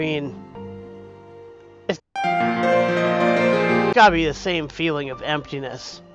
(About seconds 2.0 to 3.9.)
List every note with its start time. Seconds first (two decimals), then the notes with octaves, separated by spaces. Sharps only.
2.16 G5
2.24 F3 F5
2.40 A#2
2.56 A#2
2.63 C5
2.72 A#3 D5
2.88 F3
2.97 D#5
3.05 A#2
3.16 D#5
3.20 A#2 D5
3.37 A#3 C5
3.53 F3 G#4
3.69 A#2 G4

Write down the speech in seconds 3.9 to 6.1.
got to be the same feeling of emptiness